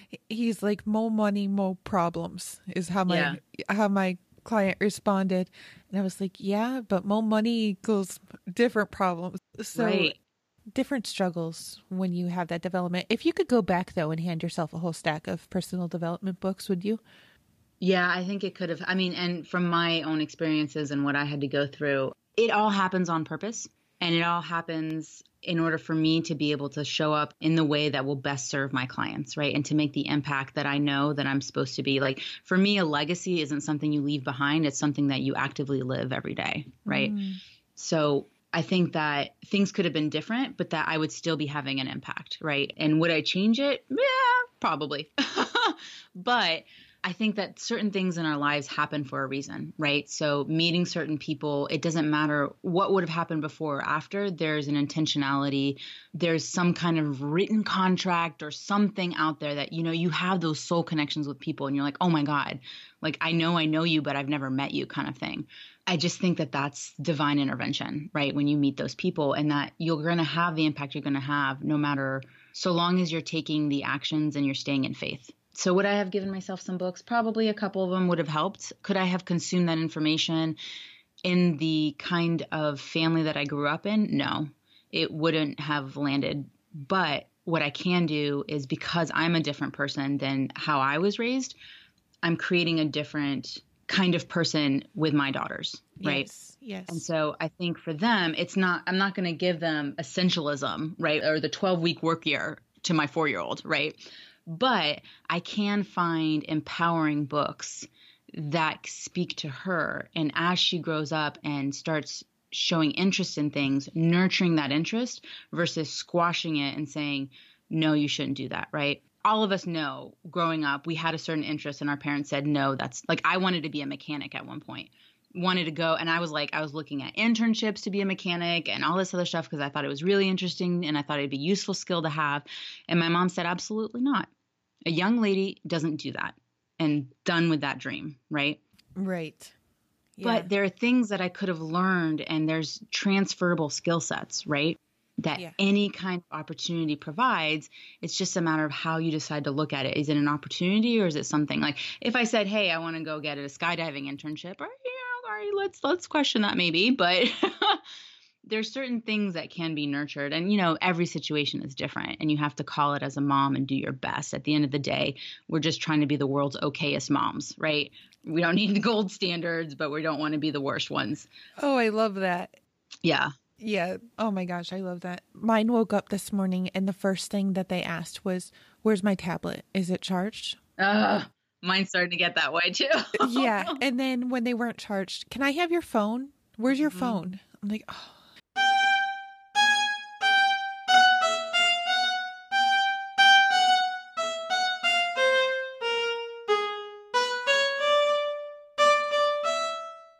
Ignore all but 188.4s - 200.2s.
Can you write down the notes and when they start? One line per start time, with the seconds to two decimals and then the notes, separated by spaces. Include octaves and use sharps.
188.57 G5
189.56 G#5
190.22 G5
190.88 F#5
191.22 E5
191.54 F5
191.87 F#5
192.53 G5
193.18 G5
193.51 F#5
194.17 E5
194.50 F#5
194.84 F5
195.17 C5
195.82 A#4
196.48 G#4
197.14 B4
197.47 C#5
197.80 D5
198.78 D5
199.12 D5
199.44 E5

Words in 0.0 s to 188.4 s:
he's like, more money, more problems is how my yeah. how my client responded. And I was like, yeah, but more money equals different problems. So right. different struggles when you have that development. If you could go back though and hand yourself a whole stack of personal development books, would you? Yeah, I think it could have. I mean, and from my own experiences and what I had to go through, it all happens on purpose and it all happens in order for me to be able to show up in the way that will best serve my clients, right? And to make the impact that I know that I'm supposed to be. Like for me, a legacy isn't something you leave behind, it's something that you actively live every day, right? Mm. So I think that things could have been different, but that I would still be having an impact, right? And would I change it? Yeah, probably. but I think that certain things in our lives happen for a reason, right? So meeting certain people, it doesn't matter what would have happened before or after, there's an intentionality, there's some kind of written contract or something out there that, you know, you have those soul connections with people and you're like, oh my God, like I know I know you, but I've never met you kind of thing. I just think that that's divine intervention, right? When you meet those people and that you're going to have the impact you're going to have no matter so long as you're taking the actions and you're staying in faith. So, would I have given myself some books? Probably a couple of them would have helped. Could I have consumed that information in the kind of family that I grew up in? No, it wouldn't have landed. But what I can do is because I'm a different person than how I was raised, I'm creating a different kind of person with my daughters, right? Yes, yes. And so I think for them, it's not, I'm not going to give them essentialism, right? Or the 12 week work year to my four year old, right? But I can find empowering books that speak to her. And as she grows up and starts showing interest in things, nurturing that interest versus squashing it and saying, no, you shouldn't do that, right? All of us know growing up, we had a certain interest and our parents said, no, that's like I wanted to be a mechanic at one point wanted to go and I was like I was looking at internships to be a mechanic and all this other stuff because I thought it was really interesting and I thought it'd be a useful skill to have and my mom said absolutely not. A young lady doesn't do that and done with that dream, right? Right. Yeah. But there are things that I could have learned and there's transferable skill sets, right? That yeah. any kind of opportunity provides. It's just a matter of how you decide to look at it. Is it an opportunity or is it something like if I said, Hey, I want to go get a skydiving internship, or you know, all right, let's let's question that maybe. But there's certain things that can be nurtured. And you know every situation is different and you have to call it as a mom and do your best. At the end of the day we're just trying to be the world's okayest moms right? We don't need the gold standards but we don't want to be the worst ones. Oh i love that. Yeah. Yeah. Oh my gosh i love that. Mine woke up this morning and the first thing that they asked was where's my tablet? Is it charged? Uh, mine's starting to get that way too. Yeah. And then when they weren't charged can i have your phone? Where's your mm-hmm. phone? I'm like oh